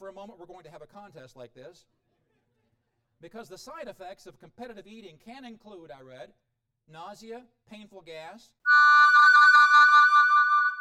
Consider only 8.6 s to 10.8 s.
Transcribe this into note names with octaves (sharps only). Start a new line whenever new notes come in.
D6 F#6